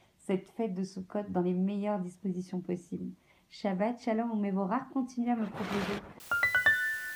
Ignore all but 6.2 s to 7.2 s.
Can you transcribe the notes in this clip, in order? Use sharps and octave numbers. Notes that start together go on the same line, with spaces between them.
F6
B6
F#6
A6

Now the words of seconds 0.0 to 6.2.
cette fête de Sukkot dans les meilleures dispositions possibles. Shabbat, Shalom ou Mevorah, continuez à me proposer